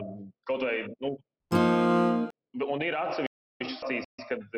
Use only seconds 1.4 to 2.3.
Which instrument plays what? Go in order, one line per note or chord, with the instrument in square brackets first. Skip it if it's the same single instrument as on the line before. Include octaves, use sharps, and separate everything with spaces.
[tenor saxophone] F3 [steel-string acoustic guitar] A#3 D#4